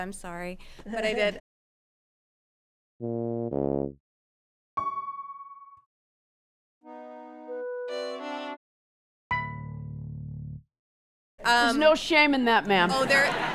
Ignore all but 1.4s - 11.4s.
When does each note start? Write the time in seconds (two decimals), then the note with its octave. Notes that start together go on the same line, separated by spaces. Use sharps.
3.01 A#2
3.51 C#2
4.77 C#6
6.84 B3 D#4
7.48 B4
7.89 C4 F#4 D5 E5
8.22 D4
9.31 D1 B5